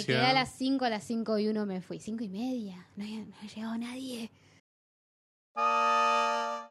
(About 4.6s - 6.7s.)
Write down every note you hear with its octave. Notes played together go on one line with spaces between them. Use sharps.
A#3 D5 A5 D#6